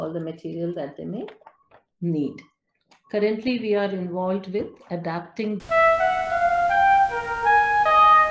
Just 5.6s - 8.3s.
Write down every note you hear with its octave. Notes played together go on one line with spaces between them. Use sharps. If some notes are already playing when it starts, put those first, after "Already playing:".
E5
F#5
F5
G5
A#4
G#5
D#5